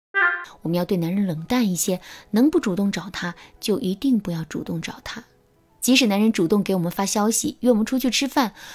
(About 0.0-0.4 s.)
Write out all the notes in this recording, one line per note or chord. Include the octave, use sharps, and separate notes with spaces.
G4
F4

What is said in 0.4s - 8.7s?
我们要对男人冷淡一些，能不主动找他就一定不要主动找他。即使男人主动给我们发消息，约我们出去吃饭，